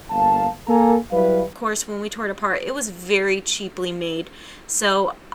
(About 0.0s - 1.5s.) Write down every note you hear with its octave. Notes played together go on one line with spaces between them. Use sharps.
G1 A#3 F5 A5
A#3 A4 A#4 F5 G#5 A#5
F#3 G3 E4 B4 F5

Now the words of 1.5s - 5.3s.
course, when we tore it apart, it was very cheaply made. So